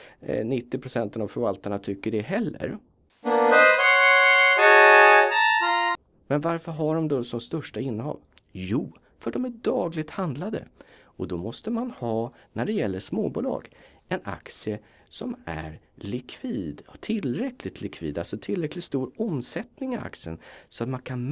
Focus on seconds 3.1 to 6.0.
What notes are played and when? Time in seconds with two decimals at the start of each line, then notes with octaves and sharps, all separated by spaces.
3.25 A#3 B3 D4
3.51 B4 C5 D#5
3.78 C#5 F#5 C6
4.58 F#4 G#4 C#5 D#5 G#5 A5
5.30 A5 A#5
5.61 F4 A#5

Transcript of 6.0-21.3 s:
Men varför har de då som största innehav? Jo, för de är dagligt handlade. Och då måste man ha, när det gäller småbolag, en aktie som är likvid, tillräckligt likvid, alltså tillräckligt stor omsättning i aktien så att man kan